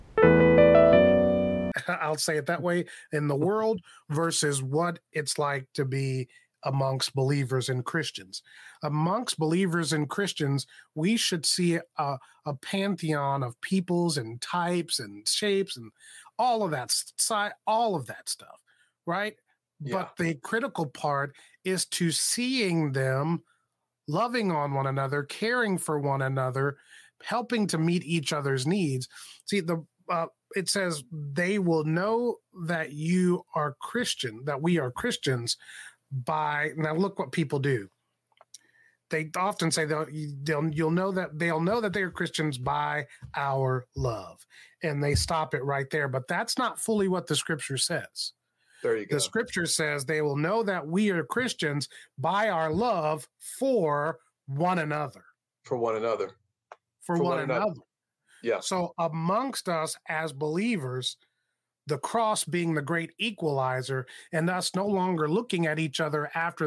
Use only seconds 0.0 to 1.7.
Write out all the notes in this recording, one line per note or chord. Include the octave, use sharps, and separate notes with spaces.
A4
E2 E3 A3 B4
B4
D5
E5
F#2 F#3 B3 D5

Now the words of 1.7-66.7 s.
I'll say it that way, in the world versus what it's like to be amongst believers and Christians. Amongst believers and Christians, we should see a, a pantheon of peoples and types and shapes and all of that side, all of that stuff, right? Yeah. But the critical part is to seeing them loving on one another, caring for one another, helping to meet each other's needs. See, the uh, it says they will know that you are Christian, that we are Christians by now look what people do. They often say they'll, they'll you'll know that they'll know that they are christians by our love and they stop it right there but that's not fully what the scripture says. There you go. the scripture says they will know that we are christians by our love for one another. For one another. For, for one, one another. another. Yeah. So amongst us as believers the cross being the great equalizer and us no longer looking at each other after